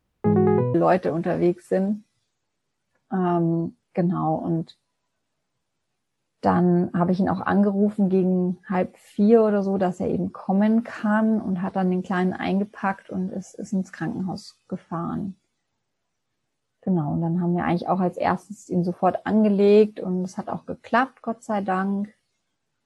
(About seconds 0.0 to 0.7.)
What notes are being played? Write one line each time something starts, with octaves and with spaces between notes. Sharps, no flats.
G#2 E3 G#3 G#4
F#4
G#4
B2 B4